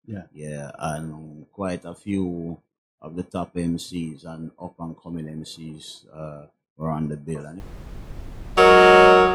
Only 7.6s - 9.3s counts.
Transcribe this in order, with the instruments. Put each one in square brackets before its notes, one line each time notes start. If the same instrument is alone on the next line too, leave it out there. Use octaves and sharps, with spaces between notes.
[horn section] G#2 C#5 D#5 [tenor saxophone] F#3 [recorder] A#4